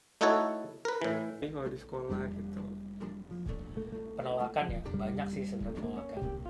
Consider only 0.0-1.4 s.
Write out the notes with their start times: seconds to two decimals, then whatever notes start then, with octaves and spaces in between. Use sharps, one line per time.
0.21 A3 D#4 E4 F#4 A4 C#5
0.85 A#4 B4
1.02 A2 E3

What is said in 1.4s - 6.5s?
apalagi kalau di sekolah gitu penolakan ya banyak sih sebenarnya penolakan